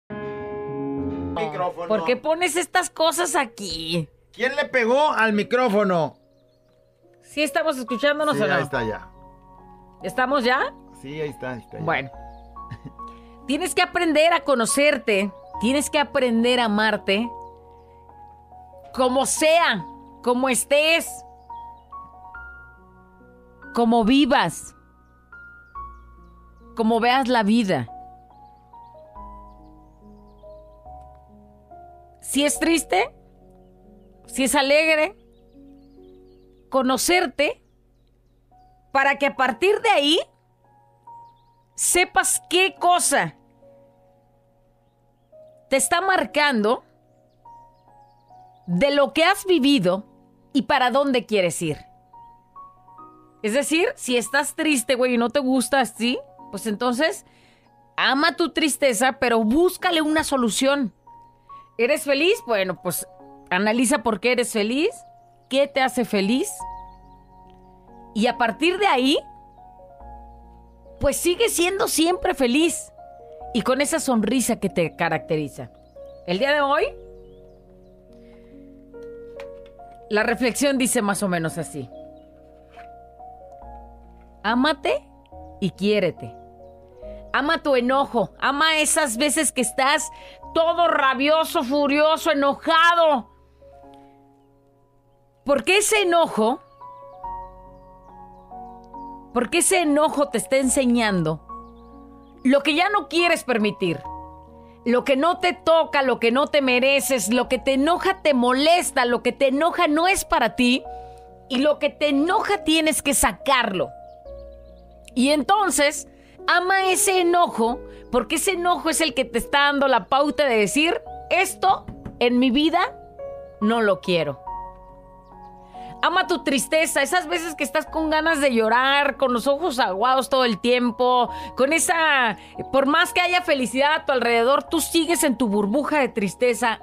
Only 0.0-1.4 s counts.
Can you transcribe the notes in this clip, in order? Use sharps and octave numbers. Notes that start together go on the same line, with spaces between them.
C#2 G#3
C#2
C#3
F2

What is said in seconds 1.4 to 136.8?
al micrófono? ¿Por qué pones estas cosas aquí? ¿Quién le pegó al micrófono? ¿Sí estamos escuchándonos Sí, o no? ahí está ya. ¿Estamos ya? Sí, ahí está, ahí está. ya. Bueno, Tienes que aprender a conocerte, tienes que aprender a amarte, como sea, como estés, como vivas, como veas la vida. Si es triste, si es alegre, conocerte para que a partir de ahí sepas qué cosa te está marcando de lo que has vivido y para dónde quieres ir. Es decir, si estás triste, güey, y no te gusta así, pues entonces ama tu tristeza, pero búscale una solución. ¿Eres feliz? Bueno, pues analiza por qué eres feliz, qué te hace feliz. Y a partir de ahí, pues sigue siendo siempre feliz y con esa sonrisa que te caracteriza. El día de hoy, la reflexión dice más o menos así. Ámate y quiérete. Ama tu enojo, ama esas veces que estás todo rabioso, furioso, enojado. Porque ese enojo, porque ese enojo te está enseñando lo que ya no quieres permitir, lo que no te toca, lo que no te mereces, lo que te enoja te molesta, lo que te enoja no es para ti y lo que te enoja tienes que sacarlo. Y entonces, ama ese enojo, porque ese enojo es el que te está dando la pauta de decir, esto en mi vida no lo quiero. Ama tu tristeza, esas veces que estás con ganas de llorar, con los ojos aguados todo el tiempo, con esa, por más que haya felicidad a tu alrededor, tú sigues en tu burbuja de tristeza.